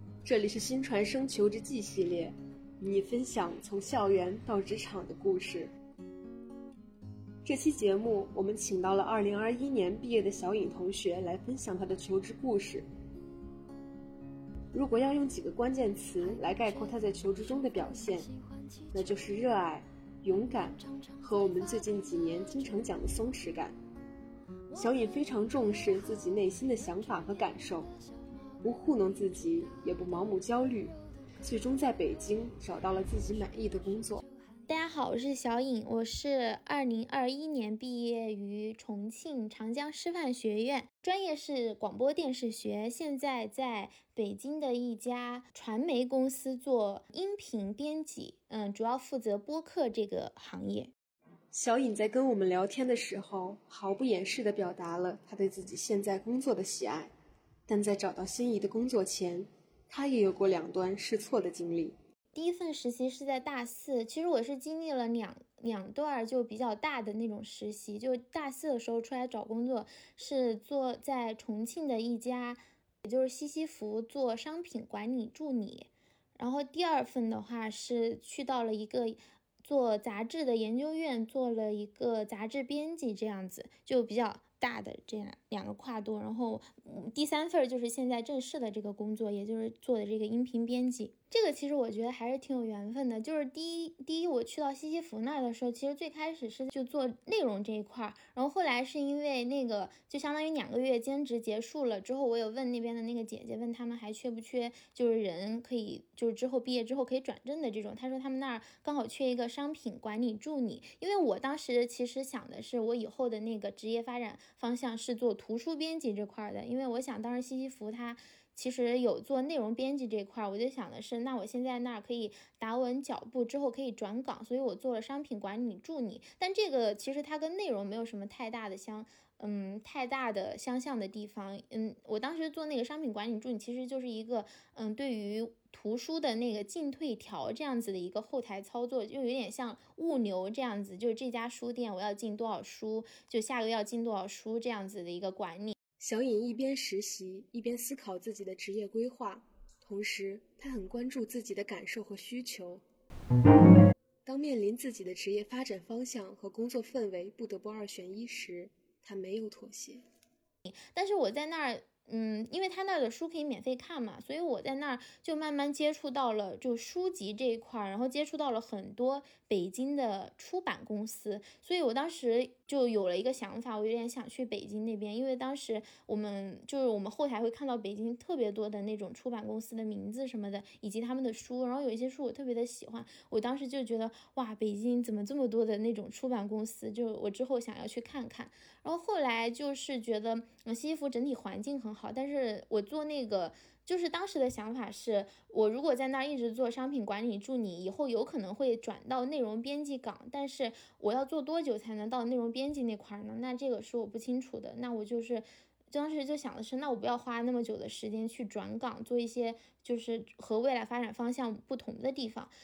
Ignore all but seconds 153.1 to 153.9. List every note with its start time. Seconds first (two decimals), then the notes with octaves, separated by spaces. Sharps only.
153.30 B2
153.45 G#2 D4 A#4 G5
153.60 F3 F#3 C#4
153.75 C#5 F5